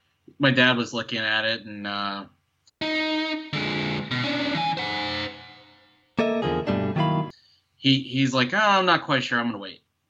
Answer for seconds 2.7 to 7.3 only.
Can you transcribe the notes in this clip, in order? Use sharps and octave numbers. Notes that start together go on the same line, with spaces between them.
D#4
D3 G#3
B2
C#4 D4
E3 G#5
C5 F#5
A#3 A4 D#5 E5
E2 G#2 D3 F3 A#3 G#4
G2 B2 G3 A3 D4
D#3 F#3 A#3 E4 F5 B5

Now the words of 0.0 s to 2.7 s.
my dad was looking at it and uh,